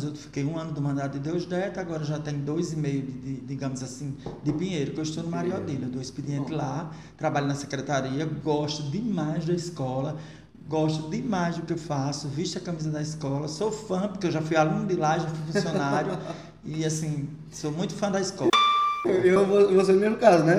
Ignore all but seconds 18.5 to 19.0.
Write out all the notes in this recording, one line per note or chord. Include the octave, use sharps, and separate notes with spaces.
D6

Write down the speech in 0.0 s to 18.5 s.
Eu fiquei um ano do mandato de Deus Neto, agora já tem dois e meio, de, de, digamos assim, de Pinheiro, que eu estou no Maria Odila. Dou expediente Bom. lá, trabalho na secretaria, gosto demais da escola, gosto demais do que eu faço, visto a camisa da escola, sou fã, porque eu já fui aluno de lá, já fui funcionário. e assim, sou muito fã da escola.